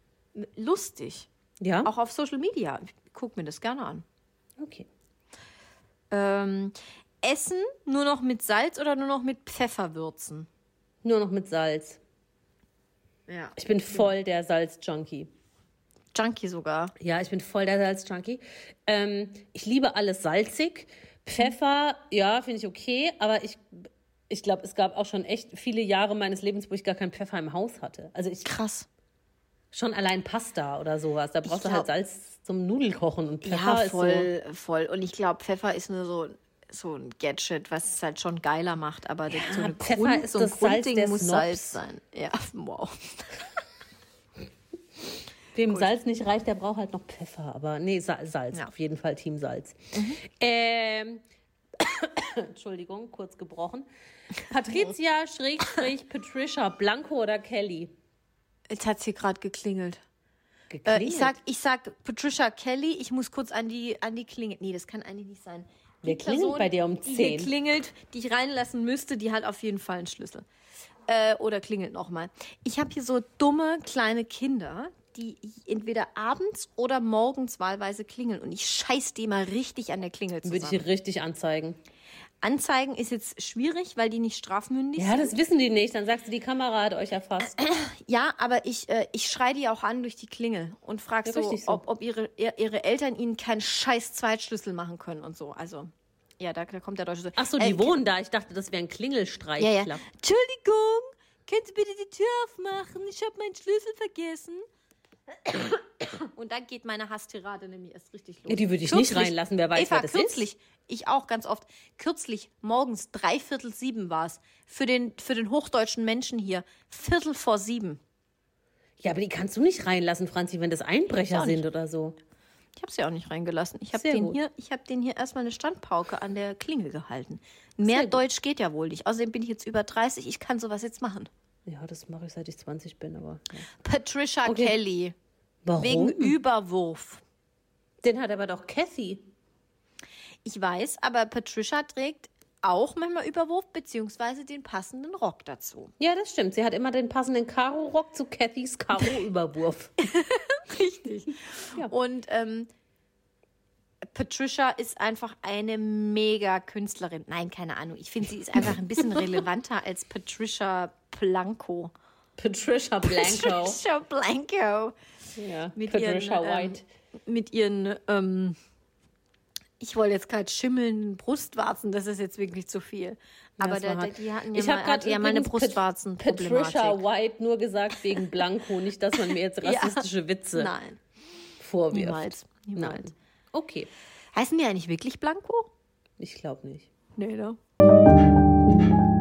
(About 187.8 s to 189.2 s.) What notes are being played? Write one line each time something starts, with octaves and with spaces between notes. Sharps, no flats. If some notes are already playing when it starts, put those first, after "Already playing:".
Already playing: G#2 G3 D5
D#5
D#2 D3 G3 G5
G5
G#2 F3 G#3
G#5
G5